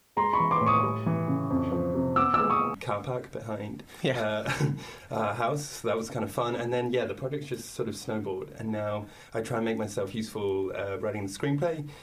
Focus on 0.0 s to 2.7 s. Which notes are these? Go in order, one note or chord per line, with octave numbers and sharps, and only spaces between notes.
G#3 A#5 C6
B5 C#6
E3
C6 D6
A2
C#6 D#6
G3
E3
C#3
F2
F3
C3
B3 D6 E6
D6 E6
G#3
C#6 D#6